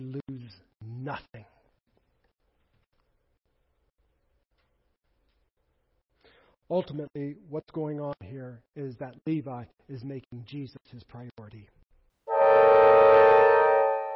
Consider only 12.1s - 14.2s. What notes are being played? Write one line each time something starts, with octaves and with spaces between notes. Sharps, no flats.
A4 A#4 C#5 D#5 G5 A5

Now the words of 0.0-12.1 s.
lose nothing. Ultimately, what's going on here is that Levi is making Jesus his priority.